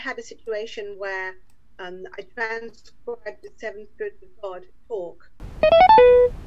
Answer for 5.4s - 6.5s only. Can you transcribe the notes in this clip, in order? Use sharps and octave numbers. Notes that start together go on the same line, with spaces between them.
D#5
E5
F#5
A5
B4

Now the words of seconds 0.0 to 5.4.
had a situation where um, I transcribed the seventh Spirits of God talk